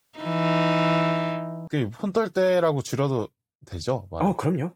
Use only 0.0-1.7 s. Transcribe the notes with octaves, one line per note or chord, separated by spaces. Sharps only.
E3 D#4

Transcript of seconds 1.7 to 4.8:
그폰떨 때라고 줄여도 되죠? 말- 아 그럼요.